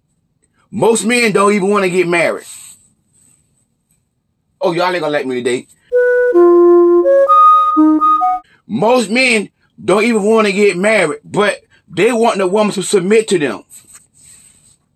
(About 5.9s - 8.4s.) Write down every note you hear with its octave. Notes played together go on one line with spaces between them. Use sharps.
B4
F4
C#5
D#6
D#4
D#6
F#5